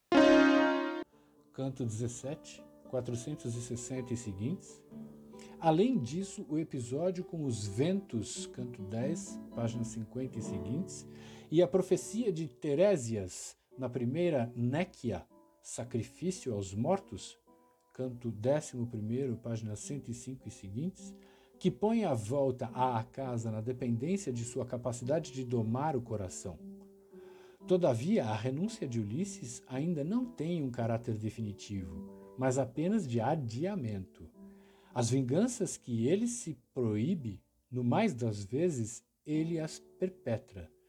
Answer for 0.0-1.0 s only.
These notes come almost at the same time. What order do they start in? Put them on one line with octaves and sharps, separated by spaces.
F4 C#4 D#4